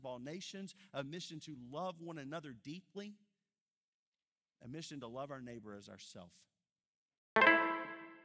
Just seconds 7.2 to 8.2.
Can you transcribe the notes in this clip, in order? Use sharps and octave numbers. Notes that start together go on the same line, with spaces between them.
A3
C5
E4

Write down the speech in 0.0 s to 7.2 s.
all nations, a mission to love one another deeply, a mission to love our neighbor as ourselves.